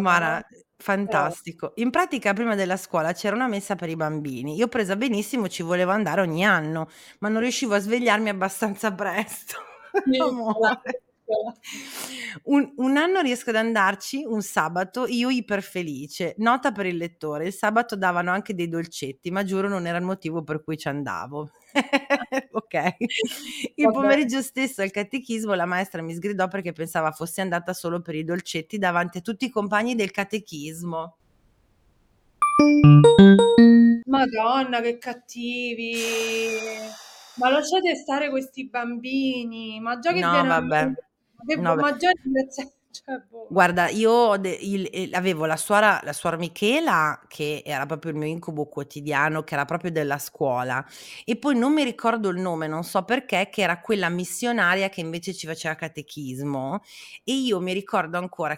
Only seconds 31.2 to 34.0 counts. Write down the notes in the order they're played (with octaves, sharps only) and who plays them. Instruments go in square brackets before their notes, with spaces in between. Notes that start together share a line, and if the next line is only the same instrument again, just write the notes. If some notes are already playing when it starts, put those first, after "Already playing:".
[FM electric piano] D6
D4
D3
A#4
G3
A#4
A#3